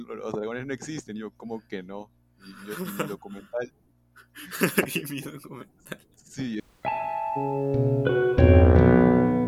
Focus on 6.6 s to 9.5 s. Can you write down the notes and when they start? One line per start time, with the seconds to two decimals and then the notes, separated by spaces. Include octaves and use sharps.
6.85 E5 G#5 A5
7.37 C#3
7.74 B2
8.07 F#4 B4
8.38 B1 E2 G2 A#2 C4 C#5 G5
8.76 A#2 D3 F3 B3